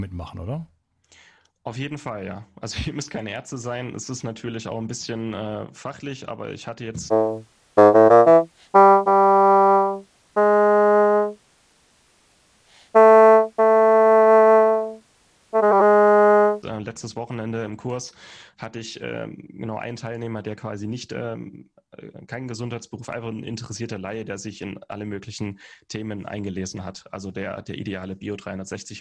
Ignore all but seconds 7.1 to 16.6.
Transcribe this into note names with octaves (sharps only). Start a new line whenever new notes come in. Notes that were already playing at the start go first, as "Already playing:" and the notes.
Already playing: A2
G#2
A2
A#2
E3
G3
G3
G#3
A3
A3
A3
G#3
G3
G#3